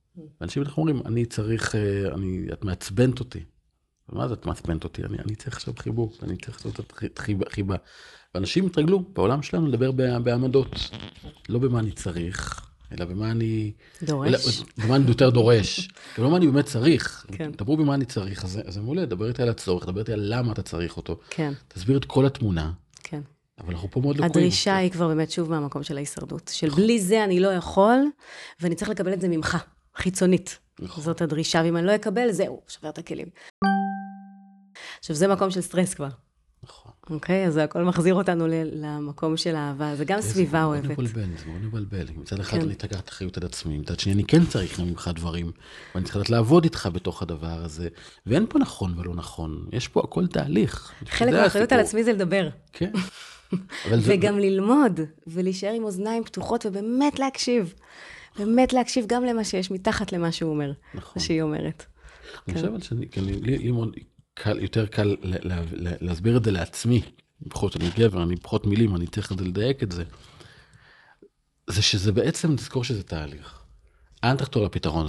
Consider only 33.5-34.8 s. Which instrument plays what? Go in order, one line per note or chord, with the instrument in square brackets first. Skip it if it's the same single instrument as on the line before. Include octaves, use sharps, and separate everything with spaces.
[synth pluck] G3 G5 G6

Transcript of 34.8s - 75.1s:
עכשיו, זה מקום של סטרס כבר. נכון. אוקיי, אז הכל מחזיר אותנו למקום של אהבה, זה גם סביבה אוהבת. זה מאוד מבלבל, זה מאוד מבלבל. מצד אחד כן. אני אקח אחריות על עצמי, מצד שני אני כן צריך ממך דברים, ואני צריך לדעת לעבוד איתך בתוך הדבר הזה, ואין פה נכון ולא נכון, יש פה הכל תהליך. חלק מהאחריות על עצמי זה לדבר. כן. וגם ללמוד, ולהישאר עם אוזניים פתוחות ובאמת להקשיב. באמת להקשיב גם למה שיש מתחת למה שהוא אומר, נכון. מה שהיא אומרת. אני חושב שאני, לי מאוד קל, יותר קל להסביר את זה לעצמי, בכל זאת אני גבר, אני פחות מילים, אני צריך לדייק את זה. זה שזה בעצם, תזכור שזה תהליך. אל תחתור לפתרון.